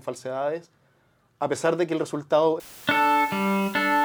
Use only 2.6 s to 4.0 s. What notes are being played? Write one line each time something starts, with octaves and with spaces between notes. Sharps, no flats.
D4 A4
G3
D4 A4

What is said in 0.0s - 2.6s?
falsedades? A pesar de que el resultado